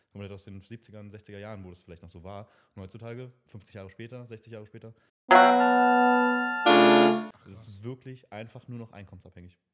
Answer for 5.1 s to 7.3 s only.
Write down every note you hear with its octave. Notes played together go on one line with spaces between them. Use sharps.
F#3 B3 F#4 E5 F5 G5
A5 F6
C#3 A3 D4 F4